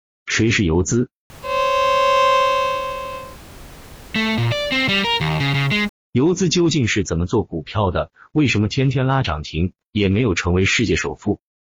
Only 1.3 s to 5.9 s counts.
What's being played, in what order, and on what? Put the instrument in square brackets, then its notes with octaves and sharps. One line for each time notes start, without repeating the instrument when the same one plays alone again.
[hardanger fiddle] C5 C#5
[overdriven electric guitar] A3
A#2
D5
C4
G3
A#4
D#2
C#3
C#3
G#3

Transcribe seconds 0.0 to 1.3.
谁是游资？